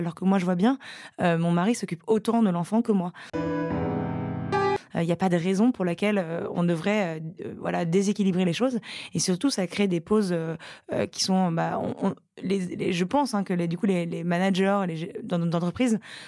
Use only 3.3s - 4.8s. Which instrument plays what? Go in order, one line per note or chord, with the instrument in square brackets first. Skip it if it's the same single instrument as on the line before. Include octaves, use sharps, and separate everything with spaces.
[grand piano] E3 D4 B4
E2 G#2 C3
[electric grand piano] G4 G#5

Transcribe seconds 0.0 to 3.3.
alors que moi, je vois bien, euh, mon mari s'occupe autant de l'enfant que moi.